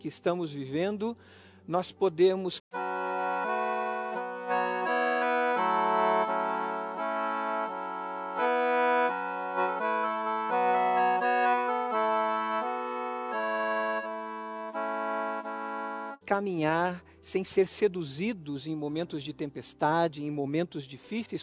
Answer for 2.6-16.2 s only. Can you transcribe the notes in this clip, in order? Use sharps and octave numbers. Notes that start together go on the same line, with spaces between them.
F#3 C#4 F#4 B4
A3 F#4
F#3 B3 F#4 B4
C#5
B3 E4 C#5
B4
F#3 A3 E4 A4
F#3 A3 C#4 E4
A3 C#4 E4 A4
F#3 C#4 E4
B3 E4 B4
F#3 C#4 F#4
F#4
A4
A3 E4 B4
A4
A4
F#3 B3 F#4 B4
E5
C#5
B3 F#4 C#5
B4
F#4
A4
A3 E4 A4
B3 F#4
A3 E4 C#5
A3 E4
A3 C#4 E4
A3 C#4 E4